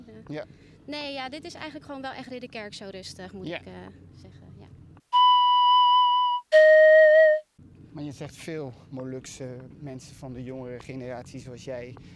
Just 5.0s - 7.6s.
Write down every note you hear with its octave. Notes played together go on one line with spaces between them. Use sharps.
B5
D#5